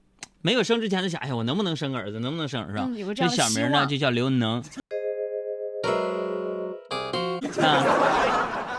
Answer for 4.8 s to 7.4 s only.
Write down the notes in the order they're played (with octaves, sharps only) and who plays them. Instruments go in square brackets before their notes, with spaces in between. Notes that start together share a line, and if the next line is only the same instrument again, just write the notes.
[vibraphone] G#4 C5 D#5
[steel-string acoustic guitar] F#3 G#3 [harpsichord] A#4 B4 E5
[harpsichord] C2 G#4 D6
[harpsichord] F3 C6 [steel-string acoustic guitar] F#4